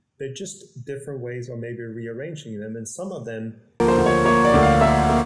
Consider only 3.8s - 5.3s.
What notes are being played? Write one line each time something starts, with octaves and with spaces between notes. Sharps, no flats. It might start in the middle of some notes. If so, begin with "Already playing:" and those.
Already playing: D2 F3 A#3 A#4
C5
D2
C#5
A#3 C#5
D5
D2
F5
A#3 E5
A#3